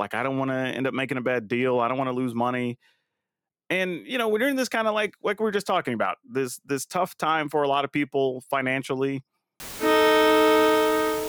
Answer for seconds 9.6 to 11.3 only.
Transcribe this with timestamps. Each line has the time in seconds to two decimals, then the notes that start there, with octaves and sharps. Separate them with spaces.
9.82 D#4 A4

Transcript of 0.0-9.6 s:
Like, I don't want to end up making a bad deal. I don't want to lose money. And you know, we're in this kind of like like we are just talking about this this tough time for a lot of people financially.